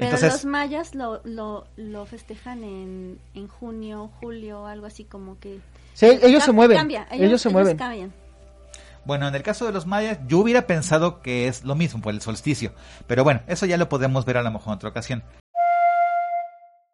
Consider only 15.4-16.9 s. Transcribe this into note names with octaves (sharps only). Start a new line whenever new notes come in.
F5